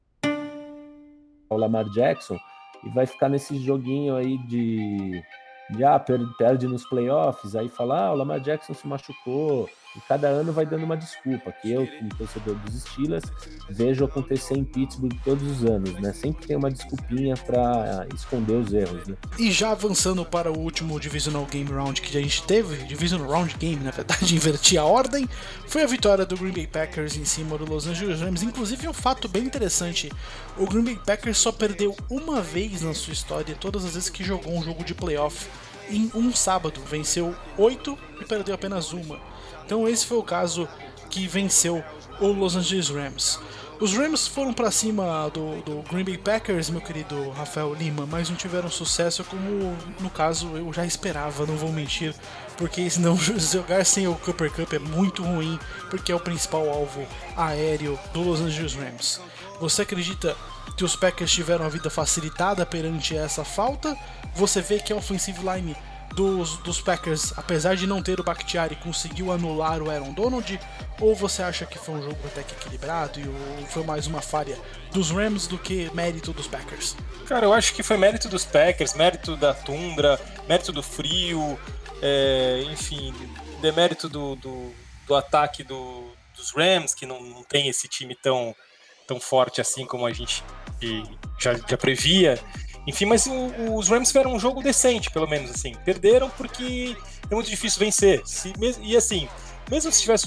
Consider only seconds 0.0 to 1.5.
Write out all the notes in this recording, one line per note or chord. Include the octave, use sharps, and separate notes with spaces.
D4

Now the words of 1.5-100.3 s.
o Lamar Jackson, e vai ficar nesse joguinho aí de de ah, perde, perde nos playoffs, aí fala, ah, o Lamar Jackson se machucou, e cada ano vai dando uma desculpa, que eu, como torcedor dos Steelers, vejo acontecer em Pittsburgh todos os anos, né? Sempre tem uma desculpinha para esconder os erros, né? E já avançando para o último Divisional Game Round que a gente teve, Divisional Round Game, na verdade, inverti a ordem, foi a vitória do Green Bay Packers em cima do Los Angeles Rams. Inclusive, é um fato bem interessante: o Green Bay Packers só perdeu uma vez na sua história, todas as vezes que jogou um jogo de playoff em um sábado. Venceu oito e perdeu apenas uma. Então esse foi o caso que venceu o Los Angeles Rams. Os Rams foram para cima do, do, Green Bay Packers, meu querido Rafael Lima, mas não tiveram sucesso como no caso eu já esperava, não vou mentir, porque senão jogar sem o Cooper Cup é muito ruim, porque é o principal alvo aéreo do Los Angeles Rams. Você acredita que os Packers tiveram a vida facilitada perante essa falta? Você vê que a offensive line dos, dos Packers, apesar de não ter o Bakhtiari, conseguiu anular o Aaron Donald? Ou você acha que foi um jogo até que equilibrado e foi mais uma falha dos Rams do que mérito dos Packers? Cara, eu acho que foi mérito dos Packers, mérito da tundra, mérito do frio, é, enfim, demérito do, do, do ataque do, dos Rams, que não, não tem esse time tão, tão forte assim como a gente já, já previa. Enfim, mas o, os Rams tiveram um jogo decente, pelo menos, assim. Perderam porque é muito difícil vencer. Se, e assim, mesmo se tivesse